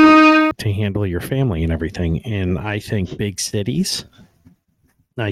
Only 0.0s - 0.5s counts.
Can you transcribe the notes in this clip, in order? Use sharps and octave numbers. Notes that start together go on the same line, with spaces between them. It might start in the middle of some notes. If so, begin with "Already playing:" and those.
Already playing: D#4